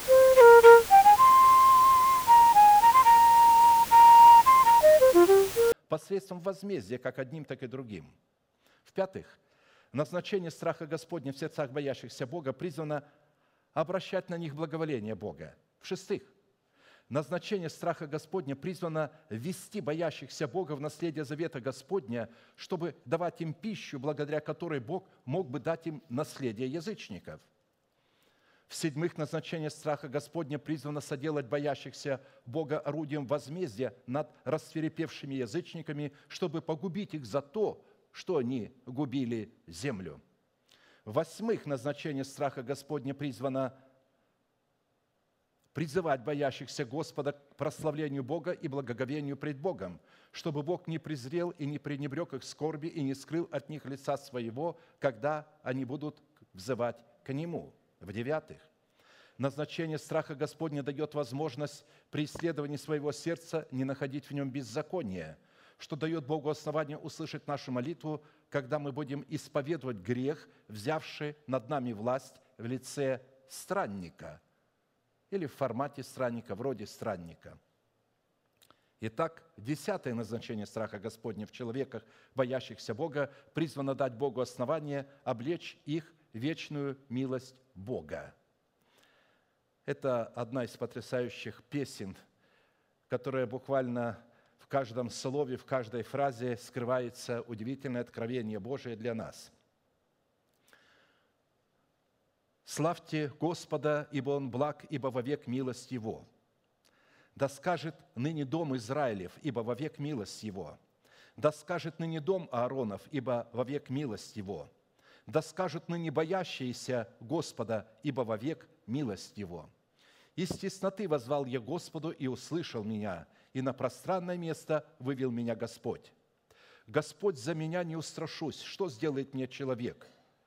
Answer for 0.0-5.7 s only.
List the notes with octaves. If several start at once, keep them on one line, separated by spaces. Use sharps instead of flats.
C5
C5
A#4
A#4
G5
G#5
C6
A#5
G#5
A#5
C6
A#5
A#5
C6
A#5
D#5
C5
F4
G4
A#4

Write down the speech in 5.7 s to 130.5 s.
посредством возмездия как одним, так и другим. В-пятых, назначение страха Господня в сердцах боящихся Бога призвано обращать на них благоволение Бога. В-шестых, назначение страха Господня призвано ввести боящихся Бога в наследие завета Господня, чтобы давать им пищу, благодаря которой Бог мог бы дать им наследие язычников. В-седьмых, назначение страха Господня призвано соделать боящихся Бога орудием возмездия над расферепевшими язычниками, чтобы погубить их за то, что они губили землю. В-восьмых, назначение страха Господня призвано призывать боящихся Господа к прославлению Бога и благоговению пред Богом, чтобы Бог не презрел и не пренебрег их скорби и не скрыл от них лица своего, когда они будут взывать к Нему. В-девятых, назначение страха Господня дает возможность при исследовании своего сердца не находить в нем беззакония, что дает Богу основание услышать нашу молитву, когда мы будем исповедовать грех, взявший над нами власть в лице странника– или в формате странника, вроде странника. Итак, десятое назначение страха Господня в человеках, боящихся Бога, призвано дать Богу основание облечь их вечную милость Бога. Это одна из потрясающих песен, которая буквально в каждом слове, в каждой фразе скрывается удивительное откровение Божие для нас– Славьте Господа, ибо Он благ, ибо вовек милость Его. Да скажет ныне дом Израилев, ибо вовек милость Его. Да скажет ныне дом Ааронов, ибо вовек милость Его. Да скажут ныне боящиеся Господа, ибо вовек милость Его. Из тесноты возвал я Господу и услышал меня, и на пространное место вывел меня Господь. Господь за меня не устрашусь, что сделает мне человек?